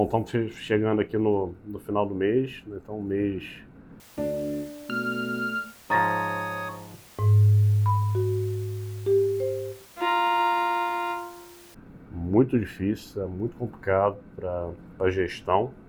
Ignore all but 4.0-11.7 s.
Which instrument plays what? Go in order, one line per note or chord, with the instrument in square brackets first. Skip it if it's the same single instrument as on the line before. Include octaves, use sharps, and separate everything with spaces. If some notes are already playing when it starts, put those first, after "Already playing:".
[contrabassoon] D2 [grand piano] D4
[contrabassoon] B2 [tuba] A3 [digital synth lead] F6
[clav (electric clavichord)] G#2 F3 [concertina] C#5 D#6 [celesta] A#5 A6 A#6
[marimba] G#2
B5
F#4
G4
C5
[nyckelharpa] F4 A#5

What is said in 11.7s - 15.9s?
muito difícil, é muito complicado para a gestão.